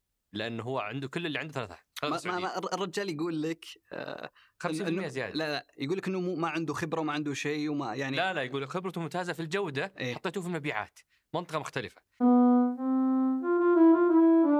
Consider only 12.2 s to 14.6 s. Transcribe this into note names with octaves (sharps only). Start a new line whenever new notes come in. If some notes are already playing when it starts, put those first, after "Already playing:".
Already playing: B3
C4
F4
F4
E4
F4
E4
D4